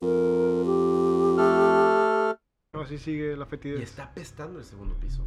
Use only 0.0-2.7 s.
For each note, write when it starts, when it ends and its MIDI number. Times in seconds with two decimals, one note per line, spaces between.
0.02 2.02 41
0.02 0.65 70
0.65 2.30 67
1.37 2.31 57
1.37 2.31 69
1.37 2.31 89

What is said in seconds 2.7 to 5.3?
No, así sigue la fetidez. Y está apestando el segundo piso.